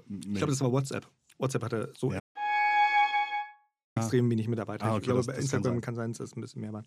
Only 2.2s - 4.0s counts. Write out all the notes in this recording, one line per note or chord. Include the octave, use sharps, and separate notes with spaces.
G#5 C#6